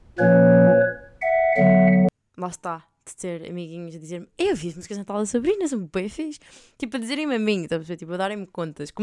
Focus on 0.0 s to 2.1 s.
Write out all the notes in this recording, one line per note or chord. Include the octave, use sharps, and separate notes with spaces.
A#2 F3 A#3 C#4 B4 C#5
E5 F#5
D3 F#3 B3 E5 F#5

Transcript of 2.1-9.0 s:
Lá está. De ter amiguinhos a dizer-me eu vi as músicas Natal da Sabrina, são bem fixe. Tipo, a dizerem-me a mim, tá tipo, a darem-me contas.